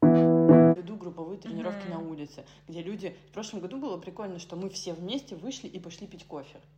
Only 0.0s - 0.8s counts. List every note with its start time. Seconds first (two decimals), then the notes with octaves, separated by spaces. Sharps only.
0.02 E3 B3 E4
0.49 E3 B3 E4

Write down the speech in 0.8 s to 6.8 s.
веду групповые тренировки mm-hmm. на улице, где люди... В прошлом году было прикольно, что мы все вместе вышли и пошли пить кофе.